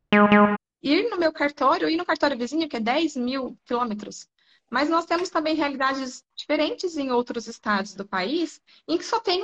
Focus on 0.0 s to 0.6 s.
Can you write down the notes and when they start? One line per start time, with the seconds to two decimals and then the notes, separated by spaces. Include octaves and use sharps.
0.12 G#3
0.32 G#3